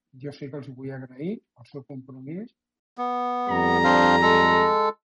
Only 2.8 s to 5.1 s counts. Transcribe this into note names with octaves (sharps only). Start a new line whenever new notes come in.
B3
F2 G3 A#5
C4 D4 F5
G#3 A4